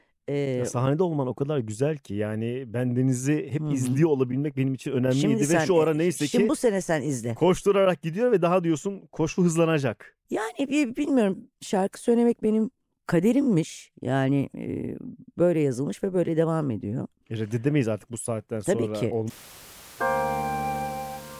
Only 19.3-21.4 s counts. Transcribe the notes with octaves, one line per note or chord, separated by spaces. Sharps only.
D2 A#3 C5 G5